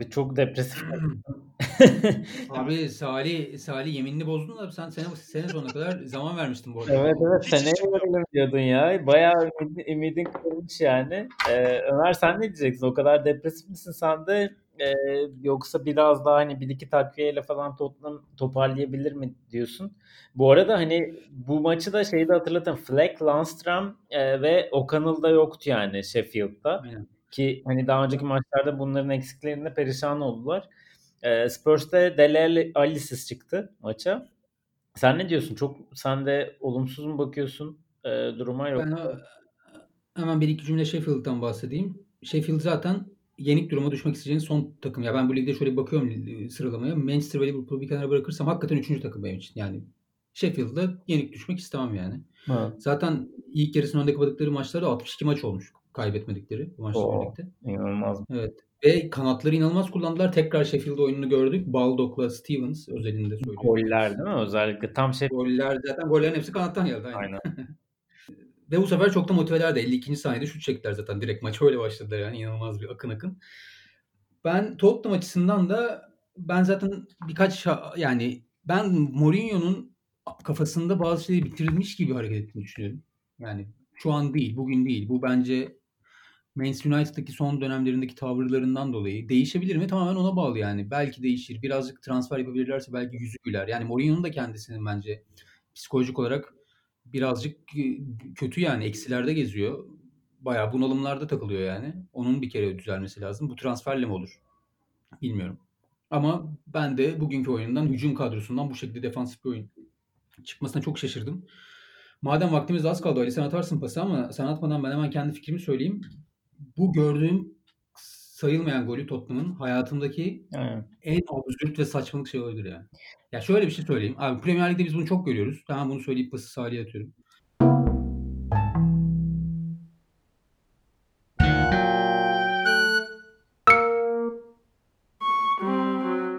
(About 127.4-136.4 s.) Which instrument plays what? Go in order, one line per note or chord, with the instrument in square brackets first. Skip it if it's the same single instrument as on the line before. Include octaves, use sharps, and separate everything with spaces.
[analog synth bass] C#3 [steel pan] A#3 B3 E4
[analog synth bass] C2
[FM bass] G#2 [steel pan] G#5 A5
[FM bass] E3
[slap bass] D2 D#3 [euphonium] A#2 [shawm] F#5
[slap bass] F#3 [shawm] G5
[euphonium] A3 [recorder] F#6
[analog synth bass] A#3 [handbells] E6 C#7
[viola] C#6
G3 C4
F#3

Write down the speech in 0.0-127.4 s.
bir çok depresif. Abi Salih Salih yeminini bozdun da sen sene, sene sonuna kadar zaman vermiştin bu arada. Evet evet seneye verelim diyordun ya. Bayağı ümidin, ümidin kırılmış yani. Ee, Ömer sen ne diyeceksin? O kadar depresif misin sen de? Ee, yoksa biraz daha hani bir iki takviyeyle falan Tottenham toparlayabilir mi diyorsun? Bu arada hani bu maçı da şeyde hatırlatın. Fleck, Landstram e, ve O'Connell da yoktu yani Sheffield'da. Aynen. Ki hani daha önceki maçlarda bunların eksiklerinde perişan oldular. E, Spurs'te Dele Alice'siz çıktı maça. Sen ne diyorsun? Çok sen de olumsuz mu bakıyorsun e, duruma yok? Ben hemen bir iki cümle Sheffield'dan bahsedeyim. Sheffield zaten yenik duruma düşmek isteyeceğin son takım. Ya ben bu ligde şöyle bir bakıyorum sıralamaya. Manchester ve Liverpool'u bir kenara bırakırsam hakikaten üçüncü takım benim için. Yani Sheffield'da yenik düşmek istemem yani. Ha. Zaten ilk yarısının önde kapadıkları maçlarda 62 maç olmuş kaybetmedikleri bu maçla Oo, birlikte. İnanılmaz. Evet. Ve kanatları inanılmaz kullandılar. Tekrar Sheffield oyununu gördük. Baldock'la Stevens özelinde söylüyorum. Goller değil mi? Özellikle tam şey. Goller zaten gollerin hepsi kanattan geldi. Aynen. aynen. Ve bu sefer çok da motiveler de 52. saniyede şut çektiler zaten. Direkt maç öyle başladılar yani inanılmaz bir akın akın. Ben Tottenham açısından da ben zaten birkaç yani ben Mourinho'nun kafasında bazı şeyleri bitirilmiş gibi hareket ettiğini düşünüyorum. Yani şu an değil, bugün değil. Bu bence Manchester United'daki son dönemlerindeki tavırlarından dolayı değişebilir mi? Tamamen ona bağlı yani. Belki değişir. Birazcık transfer yapabilirlerse belki yüzü güler. Yani Mourinho'nun da kendisinin bence psikolojik olarak birazcık kötü yani. Eksilerde geziyor. Bayağı bunalımlarda takılıyor yani. Onun bir kere düzelmesi lazım. Bu transferle mi olur? Bilmiyorum. Ama ben de bugünkü oyundan, hücum kadrosundan bu şekilde defansif bir oyun çıkmasına çok şaşırdım. Madem vaktimiz az kaldı Ali sen atarsın pası ama sen atmadan ben hemen kendi fikrimi söyleyeyim. Bu gördüğüm sayılmayan golü Tottenham'ın hayatımdaki Evet. en absürt ve saçmalık şey olabilir yani. Ya şöyle bir şey söyleyeyim. Abi Premier Lig'de biz bunu çok görüyoruz. Tamam bunu söyleyip pası Salih'e atıyorum.